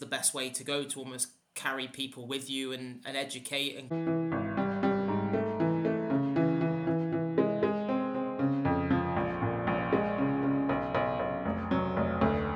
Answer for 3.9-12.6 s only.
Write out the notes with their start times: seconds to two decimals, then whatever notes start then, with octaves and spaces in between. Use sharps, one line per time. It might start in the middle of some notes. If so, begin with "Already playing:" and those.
Already playing: E3
4.07 E3
4.32 G#1
4.57 G3
4.83 G3
5.08 G#2
5.33 A3
5.60 E3
5.85 A3
6.10 C#3
6.36 E3
6.61 E3
6.87 E3
7.12 E3
7.38 G#3
7.63 G#3
7.89 C4
8.15 C4
8.39 C#3
8.65 F2
8.91 F3
9.16 A#1
9.42 A#2
9.67 A#1
9.93 G#3
10.18 C#3
10.43 C#3
10.69 B1
10.95 B1
11.19 B1
11.45 F1
11.71 F#3
11.97 F1
12.21 D2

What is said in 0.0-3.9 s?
the best way to go to almost carry people with you and, and educate and